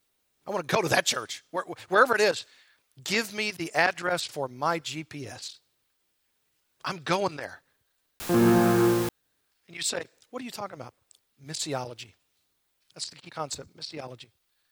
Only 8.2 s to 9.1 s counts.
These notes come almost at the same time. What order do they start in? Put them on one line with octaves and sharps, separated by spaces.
F3 A#2 F#3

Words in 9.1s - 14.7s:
And you say, What are you talking about? Missiology. That's the key concept missiology.